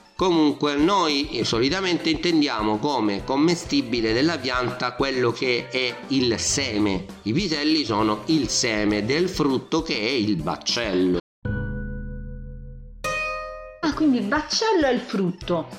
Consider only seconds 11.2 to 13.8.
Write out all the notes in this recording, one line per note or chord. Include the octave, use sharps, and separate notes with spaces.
D#1 G#2 C3 B4 F#6
C5 D#5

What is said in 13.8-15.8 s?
Ah, quindi il baccello è il frutto.